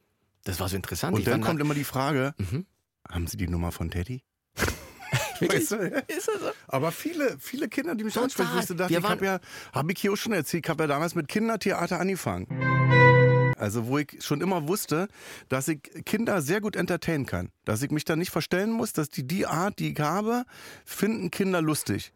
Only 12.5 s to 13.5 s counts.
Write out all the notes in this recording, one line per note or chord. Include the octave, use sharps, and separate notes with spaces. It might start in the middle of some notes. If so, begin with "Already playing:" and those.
Already playing: C3 E3
C5
B4